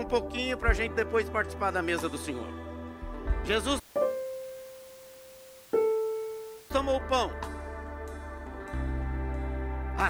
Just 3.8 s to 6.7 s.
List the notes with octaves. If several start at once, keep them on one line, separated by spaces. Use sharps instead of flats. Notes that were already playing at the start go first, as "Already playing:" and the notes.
D5
C5
A4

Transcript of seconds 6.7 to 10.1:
tomou o pão, a